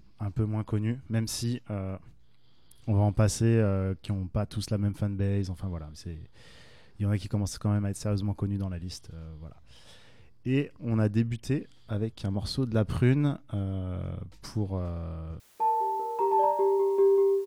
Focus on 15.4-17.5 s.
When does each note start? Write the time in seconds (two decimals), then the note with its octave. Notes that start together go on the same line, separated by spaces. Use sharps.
15.60 A#4 A5
15.80 G4
15.99 A#4
16.19 G4 A#5
16.31 A5
16.39 D5 A#5
16.59 G4
16.79 G4
16.98 G4
17.18 G4